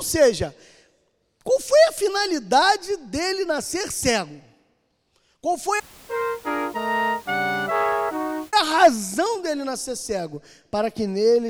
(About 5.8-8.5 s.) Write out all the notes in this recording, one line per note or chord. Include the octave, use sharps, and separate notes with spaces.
A#4 C5
D4 F4 G#4 A#4
A3 A#4 D#5 A#5
C#3 G3 D4 F#5
G#4 A#4 C#5 E5
D#4 F#4